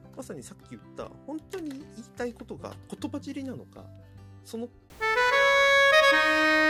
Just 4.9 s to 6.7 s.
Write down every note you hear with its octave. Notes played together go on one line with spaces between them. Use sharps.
A4
B4
C#5
D#5
C#5
D#4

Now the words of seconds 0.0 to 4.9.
まさにさっき言った本当に言いたいことが言葉尻なのかその